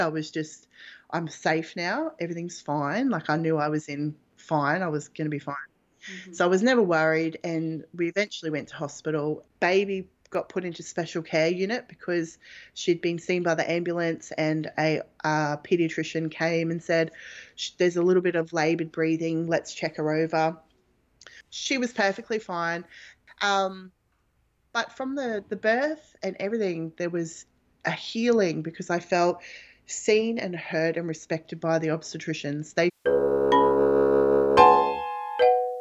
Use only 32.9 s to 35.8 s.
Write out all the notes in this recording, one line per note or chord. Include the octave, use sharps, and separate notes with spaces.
C#2 B4
C#4 B5
B4 F#5 G#5 A5 C6
B4 D#5 F#5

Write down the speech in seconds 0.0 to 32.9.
I was just, I'm safe now. Everything's fine. Like I knew I was in fine. I was going to be fine. Mm-hmm. So I was never worried. And we eventually went to hospital. Baby got put into special care unit because she'd been seen by the ambulance and a uh, pediatrician came and said there's a little bit of laboured breathing let's check her over she was perfectly fine um, but from the, the birth and everything there was a healing because i felt seen and heard and respected by the obstetricians they